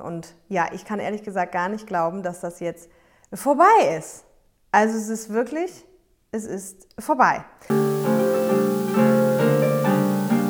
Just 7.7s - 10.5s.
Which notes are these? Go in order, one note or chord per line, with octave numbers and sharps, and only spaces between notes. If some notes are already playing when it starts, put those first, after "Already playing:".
Already playing: D3 A3 C#4 G4 A4
A2 F3 A3 C#4
G4
A4
C#3 G3 D4 G4
G4
C#3 F3 A3 D4 A4
D3 F3 A#3 A#4
D5
C#3 G3 D4 A5
C#3 G3 A#3 D4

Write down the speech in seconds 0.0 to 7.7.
Und ja, ich kann ehrlich gesagt gar nicht glauben, dass das jetzt vorbei ist. Also es ist wirklich, es ist vorbei.